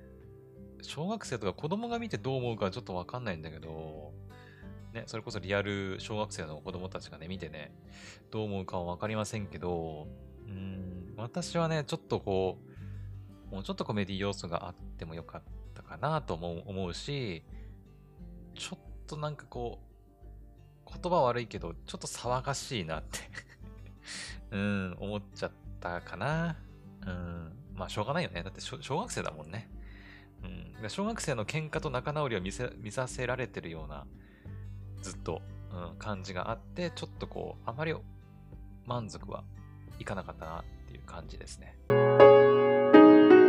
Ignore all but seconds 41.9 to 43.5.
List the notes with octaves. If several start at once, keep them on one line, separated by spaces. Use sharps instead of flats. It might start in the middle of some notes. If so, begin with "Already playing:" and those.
Already playing: B2 G#3 B3 G#4 C#5
G#4 C#5
D#4 G#4
F#4